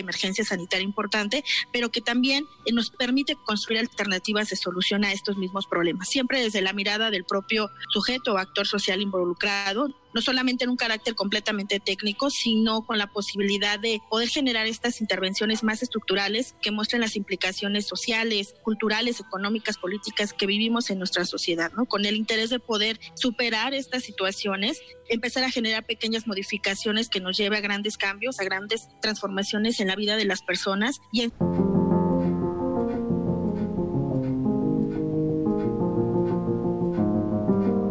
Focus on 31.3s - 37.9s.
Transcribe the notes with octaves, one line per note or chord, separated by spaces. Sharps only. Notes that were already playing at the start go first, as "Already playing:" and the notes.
F2
G3
F2
F2
C4
F3
F3
C4
A#3
A#3
F2
F2
G#3
G#3
F3
C#3
C3
C4
G#3
D#3
G#3
D#3
D#3
D#3
G#3
A#2
F3
A#2
F3
F3
A#2
F3
F3
G#2
G#2
G#2
G3
A#3